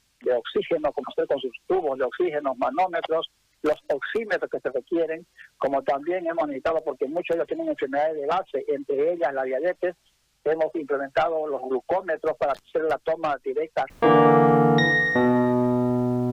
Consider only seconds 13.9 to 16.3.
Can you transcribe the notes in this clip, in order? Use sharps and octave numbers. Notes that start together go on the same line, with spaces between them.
D3 E3 A#3
A#6
B2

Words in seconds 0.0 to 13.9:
de oxígeno, como ser con sus tubos de oxígeno, manómetros, los oxímetros que se requieren, como también hemos necesitado, porque muchos de ellos tienen enfermedades de base, entre ellas la diabetes, hemos implementado los glucómetros para hacer la toma directa,